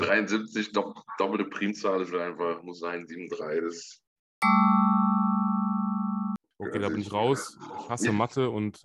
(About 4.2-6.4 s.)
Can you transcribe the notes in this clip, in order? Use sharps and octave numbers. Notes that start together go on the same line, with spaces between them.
G3 A3 C#6 D6 E6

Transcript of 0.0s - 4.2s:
73, dopp doppelte Primzahl, das wäre einfach, muss sein, 7,3.